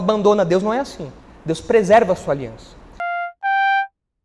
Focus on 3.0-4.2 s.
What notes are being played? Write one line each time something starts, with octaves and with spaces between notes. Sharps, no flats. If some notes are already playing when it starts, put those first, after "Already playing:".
Already playing: F5
G5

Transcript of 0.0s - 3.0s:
abandona Deus, não é assim. Deus preserva a sua aliança.